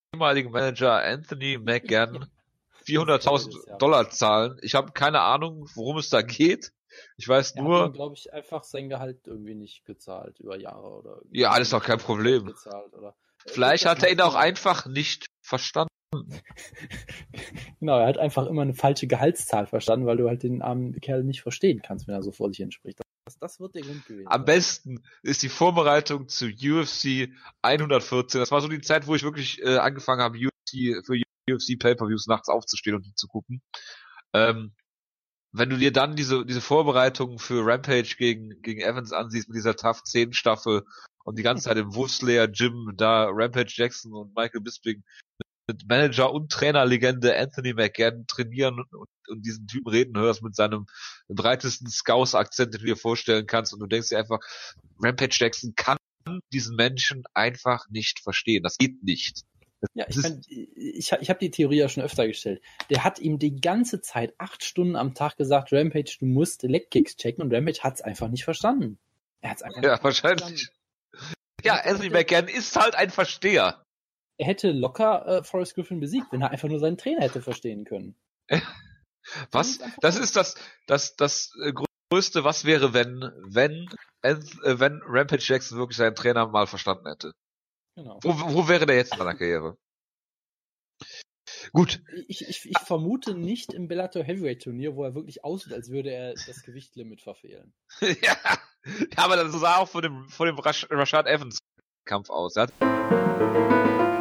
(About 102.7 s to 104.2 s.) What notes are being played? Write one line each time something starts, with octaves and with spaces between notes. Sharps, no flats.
A2 C4
A2
F#3 A#3
F#3
A2 A3
A2 A#3
A2 B3
A2 B3
F4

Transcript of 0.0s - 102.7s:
ehemaligen Manager Anthony McGann 400.000 Dollar zahlen. Ich habe keine Ahnung, worum es da geht. Ich weiß Er nur. hat, glaube ich, einfach sein Gehalt irgendwie nicht gezahlt über Jahre oder. Ja, ist doch kein Problem. Gezahlt, oder. Vielleicht hat er ihn macht- auch einfach nicht verstanden. Genau, er hat einfach immer eine falsche Gehaltszahl verstanden, weil du halt den armen Kerl nicht verstehen kannst, wenn er so vor sich hin spricht. Das, wird der Grund gewesen. Am besten ist die Vorbereitung zu UFC 114. Das war so die Zeit, wo ich wirklich äh, angefangen habe, UFC für UFC Pay-per-Views nachts aufzustehen und die zu gucken. Ähm, wenn du dir dann diese diese Vorbereitung für Rampage gegen gegen Evans ansiehst mit dieser Tough 10 Staffel und die ganze Zeit im Wolfslayer Gym da Rampage Jackson und Michael Bisping mit Manager und Trainerlegende Anthony McGann trainieren und, und, und diesen Typen reden hörst mit seinem breitesten Scouse-Akzent, den du dir vorstellen kannst und du denkst dir einfach, Rampage Jackson kann diesen Menschen einfach nicht verstehen. Das geht nicht. Ja, ich, kann, ich, ich habe die Theorie ja schon öfter gestellt. Der hat ihm die ganze Zeit acht Stunden am Tag gesagt, Rampage, du musst Legkicks checken und Rampage hat's einfach nicht verstanden. Er hat's einfach Ja, nicht wahrscheinlich. verstanden. Ja, Anthony McGann ist halt ein Versteher. Er hätte locker äh, Forrest Griffin besiegt, wenn er einfach nur seinen Trainer hätte verstehen können. Was? Das ist das, das, das äh, Größte, was wäre, wenn, wenn, äh, wenn Rampage Jackson wirklich seinen Trainer mal verstanden hätte. Genau. Wo, wo wäre der jetzt in seiner Karriere? Gut, Ich, ich, ich vermute nicht im Bellator Heavyweight Turnier, wo er wirklich aussieht, als würde er das Gewichtlimit verfehlen. ja, ja, aber das sah auch vor dem, vor dem Rash, Rashad Evans Kampf aus. Er hat